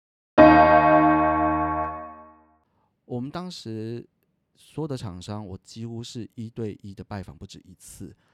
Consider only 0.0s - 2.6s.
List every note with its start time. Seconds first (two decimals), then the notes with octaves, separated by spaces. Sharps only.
0.38 D#2 D#4 F5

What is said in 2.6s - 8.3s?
我们当时所有的厂商，我几乎是一对一的拜访不止一次。